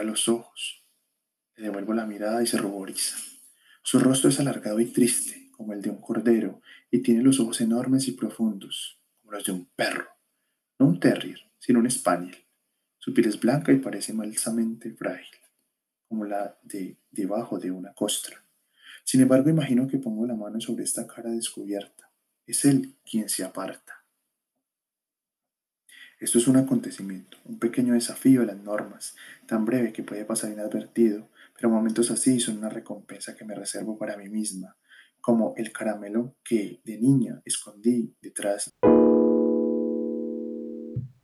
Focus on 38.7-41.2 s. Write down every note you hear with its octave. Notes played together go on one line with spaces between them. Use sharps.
A#3 D#4 F4 G#4 B4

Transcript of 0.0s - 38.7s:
a los ojos. Le devuelvo la mirada y se ruboriza. Su rostro es alargado y triste como el de un cordero, y tiene los ojos enormes y profundos, como los de un perro. No un terrier, sino un spaniel. Su piel es blanca y parece malsamente frágil, como la de debajo de una costra. Sin embargo, imagino que pongo la mano sobre esta cara descubierta. Es él quien se aparta. Esto es un acontecimiento, un pequeño desafío a las normas, tan breve que puede pasar inadvertido, pero momentos así son una recompensa que me reservo para mí misma, como el caramelo que de niña escondí detrás